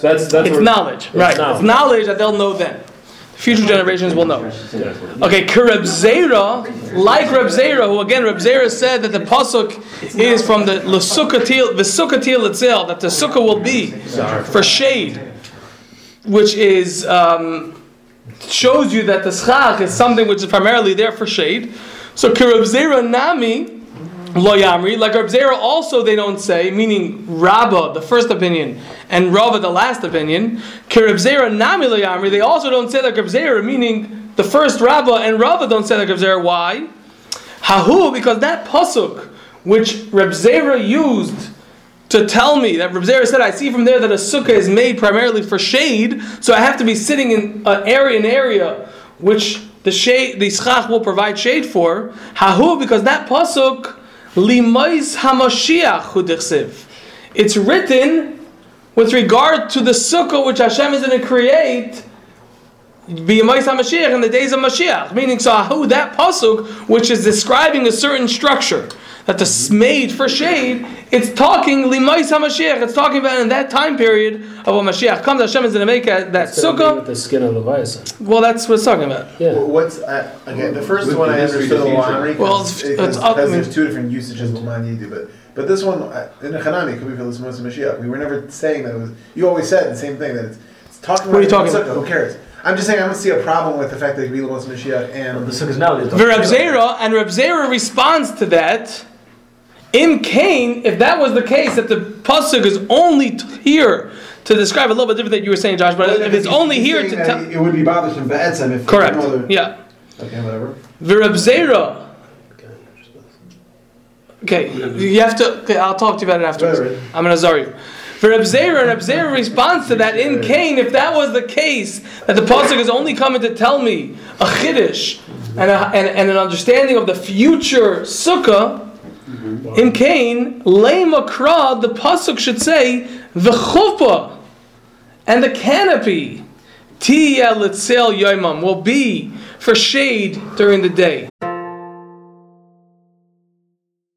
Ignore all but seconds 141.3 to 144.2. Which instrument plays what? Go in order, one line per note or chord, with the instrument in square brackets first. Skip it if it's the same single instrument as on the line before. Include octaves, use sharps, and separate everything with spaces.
[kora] F3 A4 A#4